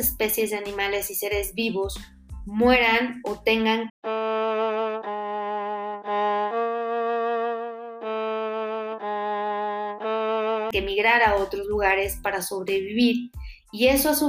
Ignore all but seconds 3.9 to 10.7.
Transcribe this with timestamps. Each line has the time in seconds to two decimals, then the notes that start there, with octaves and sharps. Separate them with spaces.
4.05 A3
5.04 G#3
6.05 G#3
6.54 A#3
8.03 A3
9.01 G#3
10.01 A3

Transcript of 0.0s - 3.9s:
especies de animales y seres vivos mueran o tengan